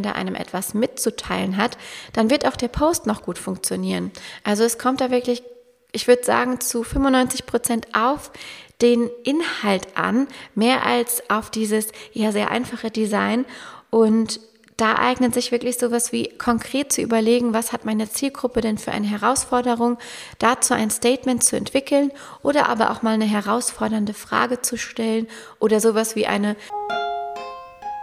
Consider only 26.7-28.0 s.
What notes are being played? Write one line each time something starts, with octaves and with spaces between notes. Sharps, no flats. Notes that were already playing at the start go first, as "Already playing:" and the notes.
Already playing: G#4
F5
C5
G#5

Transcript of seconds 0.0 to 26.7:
der einem etwas mitzuteilen hat, dann wird auch der Post noch gut funktionieren. Also es kommt da wirklich ich würde sagen, zu 95 Prozent auf den Inhalt an, mehr als auf dieses ja sehr einfache Design. Und da eignet sich wirklich sowas wie konkret zu überlegen, was hat meine Zielgruppe denn für eine Herausforderung, dazu ein Statement zu entwickeln oder aber auch mal eine herausfordernde Frage zu stellen oder sowas wie eine